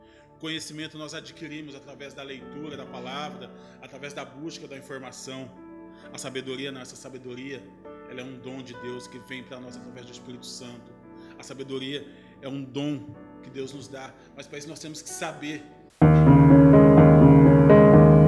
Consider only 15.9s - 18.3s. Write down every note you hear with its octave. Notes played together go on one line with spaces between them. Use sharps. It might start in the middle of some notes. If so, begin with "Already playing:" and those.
D#2
C#3
C#4
G#3
D#2
C#3
C#4
G#3
D#2